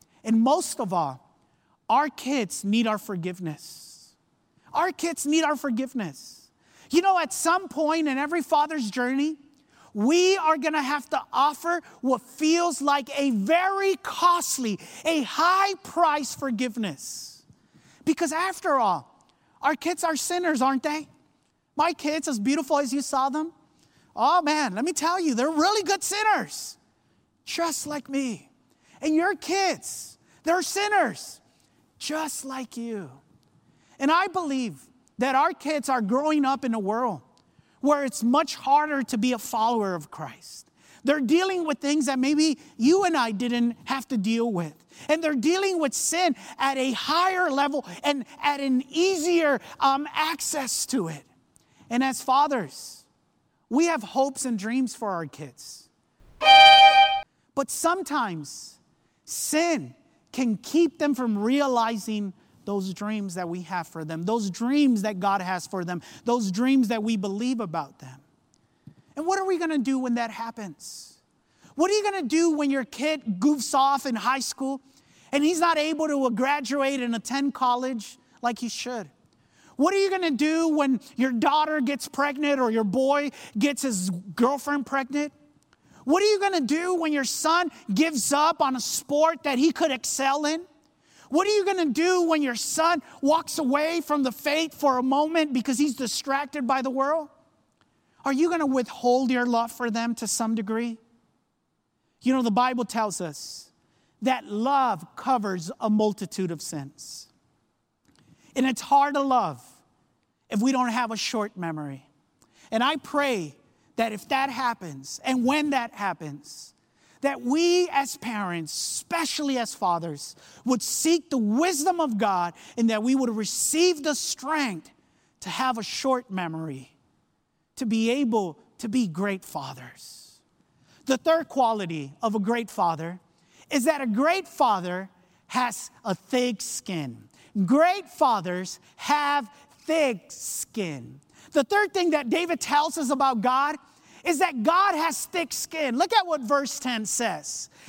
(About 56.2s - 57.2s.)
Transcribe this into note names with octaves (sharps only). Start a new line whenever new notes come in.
D#5 G5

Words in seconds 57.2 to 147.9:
But sometimes sin can keep them from realizing those dreams that we have for them, those dreams that God has for them, those dreams that we believe about them. And what are we going to do when that happens? What are you going to do when your kid goofs off in high school and he's not able to graduate and attend college like he should? What are you going to do when your daughter gets pregnant or your boy gets his girlfriend pregnant? What are you going to do when your son gives up on a sport that he could excel in? What are you going to do when your son walks away from the faith for a moment because he's distracted by the world? Are you going to withhold your love for them to some degree? You know, the Bible tells us that love covers a multitude of sins. And it's hard to love if we don't have a short memory. And I pray that if that happens, and when that happens, that we as parents, especially as fathers, would seek the wisdom of God and that we would receive the strength to have a short memory, to be able to be great fathers. The third quality of a great father is that a great father has a thick skin. Great fathers have thick skin. The third thing that David tells us about God is that God has thick skin. Look at what verse 10 says.